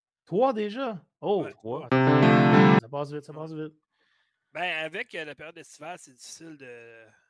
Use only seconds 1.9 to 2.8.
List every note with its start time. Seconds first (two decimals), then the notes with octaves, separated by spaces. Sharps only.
1.91 C3
2.07 D3
2.22 F3 A3
2.53 D3 G3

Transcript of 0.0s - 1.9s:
Trois déjà? Oh, Ouais, trois. trois.